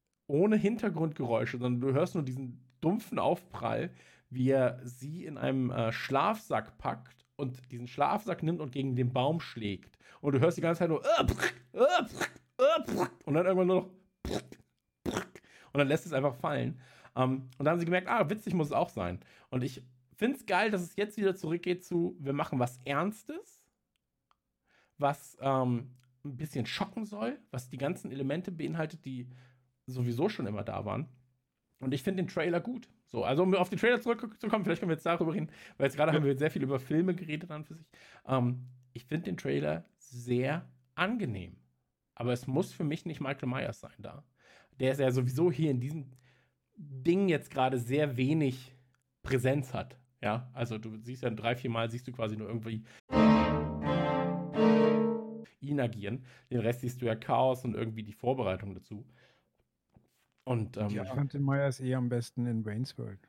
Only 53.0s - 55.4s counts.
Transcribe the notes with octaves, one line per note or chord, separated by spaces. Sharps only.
D#2 D3 A3 C4 D#4
D3 F3 C4
D3 A3 D#4 A#4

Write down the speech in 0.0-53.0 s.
ohne Hintergrundgeräusche, sondern du hörst nur diesen dumpfen Aufprall, wie er sie in einem äh, Schlafsack packt und diesen Schlafsack nimmt und gegen den Baum schlägt. Und du hörst die ganze Zeit nur und dann irgendwann nur noch und dann lässt es einfach fallen. Um, ähm, und dann haben sie gemerkt, ah, witzig muss es auch sein. Und ich finde es geil, dass es jetzt wieder zurückgeht zu, wir machen was Ernstes, was ähm, ein bisschen schocken soll, was die ganzen Elemente beinhaltet, die sowieso schon immer da waren. Und ich finde den Trailer gut. So, also um auf den Trailer zurückzukommen, vielleicht können wir jetzt darüber reden, weil jetzt gerade ja. haben wir sehr viel über Filme geredet an für sich. Ähm, ich finde den Trailer sehr angenehm. Aber es muss für mich nicht Michael Myers sein da. Der ist ja sowieso hier in diesem, Ding jetzt gerade sehr wenig Präsenz hat. Ja, also du siehst ja drei, vier Mal siehst du quasi nur irgendwie